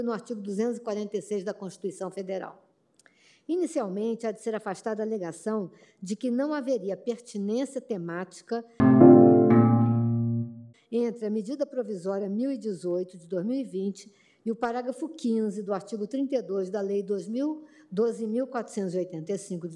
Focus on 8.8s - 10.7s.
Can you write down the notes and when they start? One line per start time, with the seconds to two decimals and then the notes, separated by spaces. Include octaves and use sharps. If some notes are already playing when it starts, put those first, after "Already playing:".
Already playing: A2 C3
9.00 D3 A3 C4 F4
9.50 A#2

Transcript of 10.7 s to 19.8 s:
entre a medida provisória 1018 de 2020 e o parágrafo 15 do artigo 32 da Lei 12.485 de